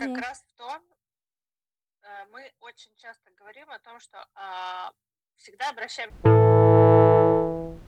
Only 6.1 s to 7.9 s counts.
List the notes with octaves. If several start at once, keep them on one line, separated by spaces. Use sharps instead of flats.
A2 E3 A4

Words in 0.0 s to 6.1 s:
как раз в том, мы очень часто говорим о том, что а, всегда обращаем